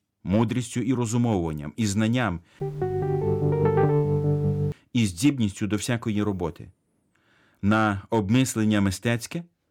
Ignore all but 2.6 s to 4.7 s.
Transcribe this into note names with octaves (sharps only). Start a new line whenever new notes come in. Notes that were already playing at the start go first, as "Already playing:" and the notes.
D3 G4
G2 F#4
D3 G4
G2 A4
D3
A#4
G2 A4
G4
D3
A4
G2
D3
G2